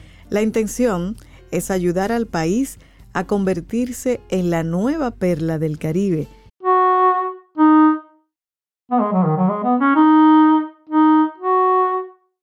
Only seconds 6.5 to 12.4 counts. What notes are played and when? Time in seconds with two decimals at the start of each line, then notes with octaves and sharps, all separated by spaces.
6.63 F#4
7.58 D#4
8.91 B3
9.00 G#3
9.12 F#3
9.24 D#3
9.37 F#3
9.48 G#3
9.63 B3
9.80 C#4
9.96 D#4
10.90 D#4
11.38 F#4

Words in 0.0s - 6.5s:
La intención es ayudar al país a convertirse en la nueva perla del Caribe,